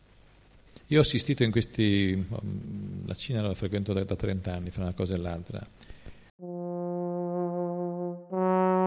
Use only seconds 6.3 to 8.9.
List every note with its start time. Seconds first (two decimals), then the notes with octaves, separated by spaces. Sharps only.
6.41 F3
8.33 F#3